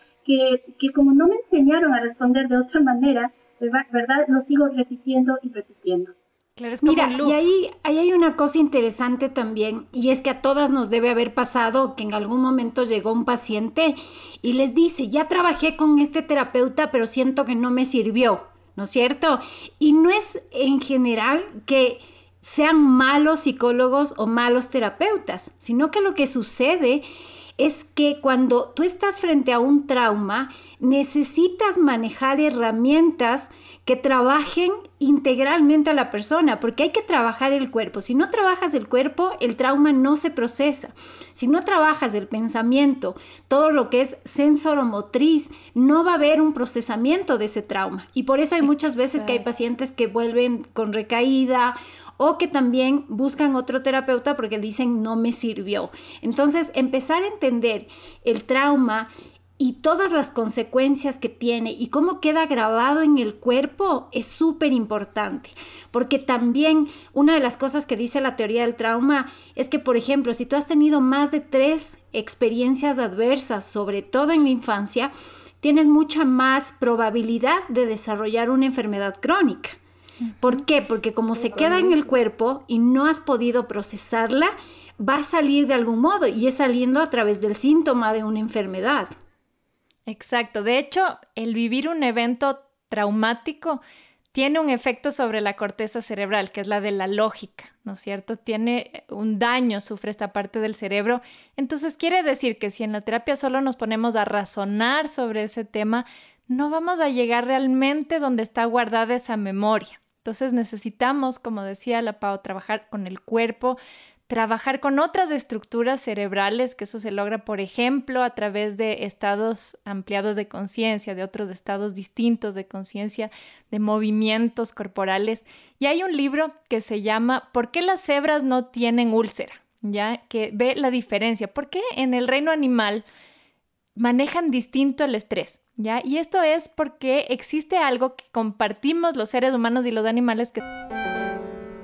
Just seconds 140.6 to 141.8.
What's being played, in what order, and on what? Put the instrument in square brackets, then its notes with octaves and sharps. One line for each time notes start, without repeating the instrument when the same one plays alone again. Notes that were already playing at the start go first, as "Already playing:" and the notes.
Already playing: [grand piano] C4 [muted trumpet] F#5
[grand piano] A3 [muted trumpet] G5
[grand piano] F#3
A3
G3